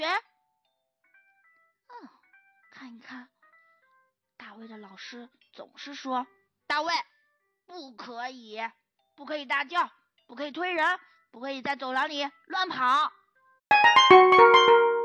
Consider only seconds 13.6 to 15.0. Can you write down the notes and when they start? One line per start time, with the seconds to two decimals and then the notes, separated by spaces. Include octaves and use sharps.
13.71 G#5
13.84 A#5
13.96 C6
14.11 F#4 C#6
14.32 C#6
14.38 A#4
14.54 C6
14.68 A#4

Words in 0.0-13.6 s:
嗯，看一看，大卫的老师总是说：“大卫，不可以，不可以大叫，不可以推人，不可以在走廊里乱跑。”